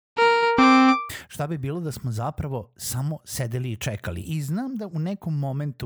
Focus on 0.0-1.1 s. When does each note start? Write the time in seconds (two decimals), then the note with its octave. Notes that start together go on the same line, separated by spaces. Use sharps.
0.18 A#4
0.58 C4 D6